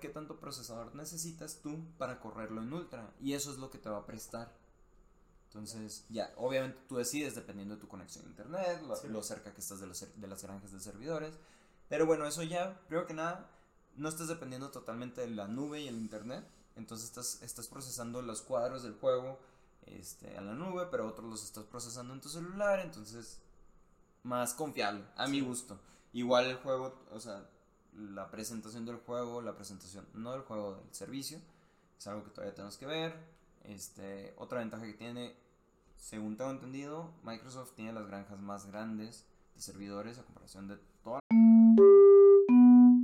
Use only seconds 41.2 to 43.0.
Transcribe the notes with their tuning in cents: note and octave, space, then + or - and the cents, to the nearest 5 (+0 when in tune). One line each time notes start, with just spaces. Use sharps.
A3 +45
G4 +25
B3 -5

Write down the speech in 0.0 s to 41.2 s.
qué tanto procesador necesitas tú para correrlo en ultra. Y eso es lo que te va a prestar. Entonces, ya, obviamente tú decides dependiendo de tu conexión a internet, lo, Sí. lo cerca que estás de, los, de las granjas de servidores. Pero bueno, eso ya, primero que nada, no estás dependiendo totalmente de la nube y el internet. Entonces estás, estás procesando los cuadros del juego este, a la nube, pero otros los estás procesando en tu celular. Entonces, más confiable, a mi gusto. Igual el juego, o sea, la presentación del juego, la presentación, no del juego, del servicio, es algo que todavía tenemos que ver. Este, otra ventaja que tiene, según tengo entendido, Microsoft tiene las granjas más grandes de servidores a comparación de toda